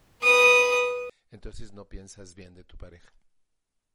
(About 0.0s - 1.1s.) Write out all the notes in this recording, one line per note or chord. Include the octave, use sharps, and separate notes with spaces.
B4 D#6